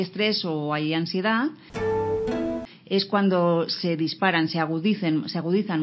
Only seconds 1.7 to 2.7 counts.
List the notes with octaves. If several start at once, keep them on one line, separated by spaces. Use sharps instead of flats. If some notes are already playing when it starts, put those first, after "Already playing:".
E2 G2 A4
B3 E4